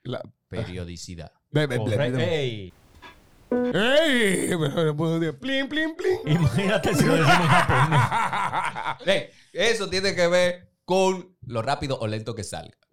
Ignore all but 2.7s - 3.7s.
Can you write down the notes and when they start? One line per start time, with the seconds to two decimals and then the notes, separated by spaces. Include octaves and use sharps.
3.52 B3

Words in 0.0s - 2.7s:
La- periodicidad. Ve, ve, ve, Corre- ve. ¡Ey!